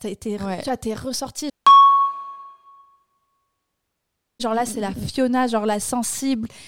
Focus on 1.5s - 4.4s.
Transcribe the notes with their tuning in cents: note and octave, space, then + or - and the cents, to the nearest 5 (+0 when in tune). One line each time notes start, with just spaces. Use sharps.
C#6 +0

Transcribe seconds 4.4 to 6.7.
Genre là, c'est la Fiona, genre la sensible.